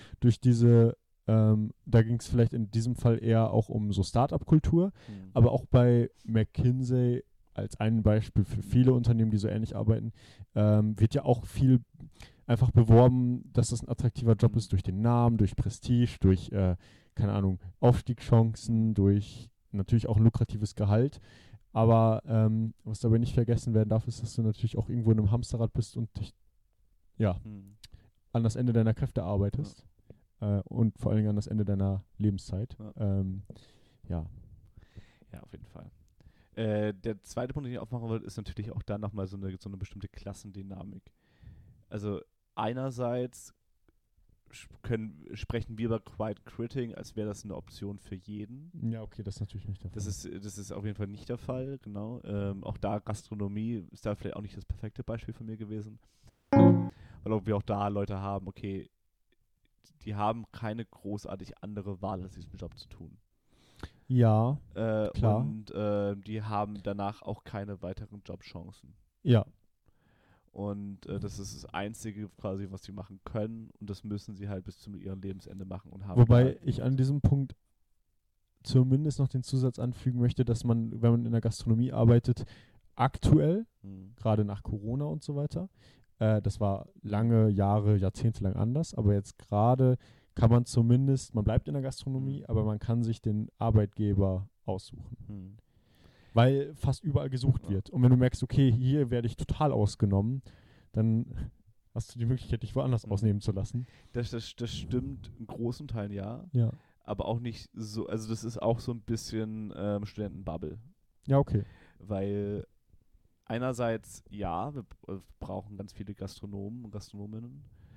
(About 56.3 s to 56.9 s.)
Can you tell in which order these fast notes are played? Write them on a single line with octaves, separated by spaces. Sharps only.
C#4 A2 F3